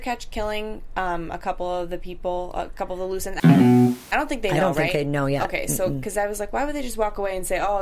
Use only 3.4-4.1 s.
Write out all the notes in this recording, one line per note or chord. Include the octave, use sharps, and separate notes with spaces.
E2
C#3
F#2
B2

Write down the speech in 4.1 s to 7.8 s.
I don't think they know. I don't think they know yet. Okay, so because I was like, why would they just walk away and say, "Oh